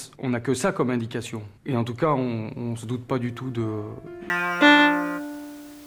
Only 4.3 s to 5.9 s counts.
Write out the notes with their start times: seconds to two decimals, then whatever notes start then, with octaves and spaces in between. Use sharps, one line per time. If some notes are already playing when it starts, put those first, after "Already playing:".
Already playing: F3
4.61 D4